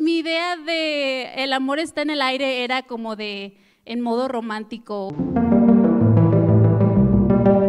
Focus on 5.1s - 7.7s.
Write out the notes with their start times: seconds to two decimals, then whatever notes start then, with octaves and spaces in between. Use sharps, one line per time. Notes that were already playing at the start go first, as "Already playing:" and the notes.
Already playing: D3
5.19 F2
5.36 A#3
5.52 G3
5.68 A#3
5.84 E3
6.01 A2
6.17 E3
6.33 G3
6.49 A2
6.64 E3
6.81 G3
6.97 C2
7.13 A#2
7.30 G3
7.46 G3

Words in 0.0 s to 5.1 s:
mi idea de el amor está en el aire era como de en modo romántico